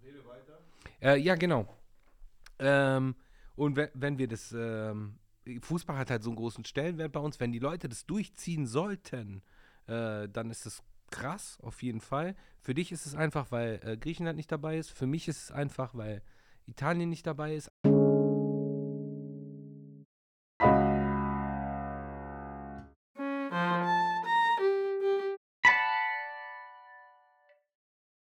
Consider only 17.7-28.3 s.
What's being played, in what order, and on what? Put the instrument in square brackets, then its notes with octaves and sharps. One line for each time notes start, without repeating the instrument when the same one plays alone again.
[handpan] D3 G#3 C#4
[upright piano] C#2 F#4 D#5 F5 B5 B6
[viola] C#4
F3 C5
A5
A#5
G4
G4
[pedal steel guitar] D5 F#5 A5 B5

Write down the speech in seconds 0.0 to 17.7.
Rede weiter. Äh, ja, genau. Ähm, und wenn, wenn wir das, ähm, Fußball hat halt so einen großen Stellenwert bei uns, wenn die Leute das durchziehen sollten, äh, dann ist das krass, auf jeden Fall. Für dich ist es einfach, weil äh, Griechenland nicht dabei ist. Für mich ist es einfach, weil Italien nicht dabei ist.